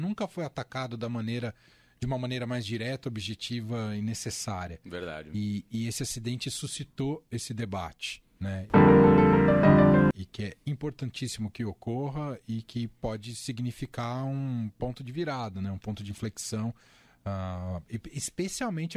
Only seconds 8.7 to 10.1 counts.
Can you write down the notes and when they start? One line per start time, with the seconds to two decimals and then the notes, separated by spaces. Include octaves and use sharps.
8.74 F2 D3 G3 A#3 A4
8.88 A#4
9.04 A4
9.18 A4
9.33 A#4
9.48 D5
9.63 F2 D3 G3 D#5
9.78 D5
9.94 C5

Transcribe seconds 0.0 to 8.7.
nunca foi atacado da maneira de uma maneira mais direta, objetiva e necessária. Verdade. E, e esse acidente suscitou esse debate, né?